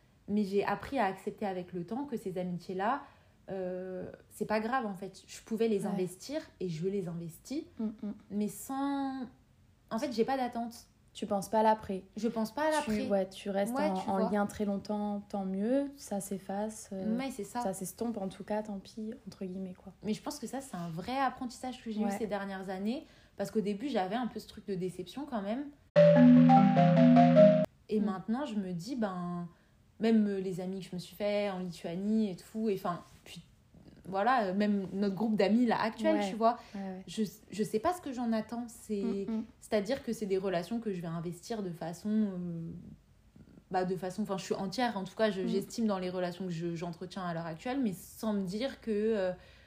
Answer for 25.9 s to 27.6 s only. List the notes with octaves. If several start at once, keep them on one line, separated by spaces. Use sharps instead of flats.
E3 D5
B3
E3
G5
G3
E3 F5
B3 E5
E3 F5
G3 D#5